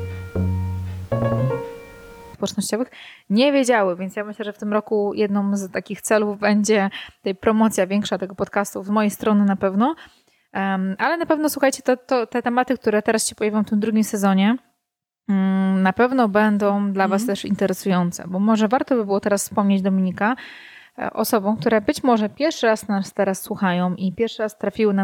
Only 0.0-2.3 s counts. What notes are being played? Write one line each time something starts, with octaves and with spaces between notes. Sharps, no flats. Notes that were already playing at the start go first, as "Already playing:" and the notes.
Already playing: F#2 A#4
F#2
A#2 C#5
A#2
C#5
A#2
C5
C3
A#4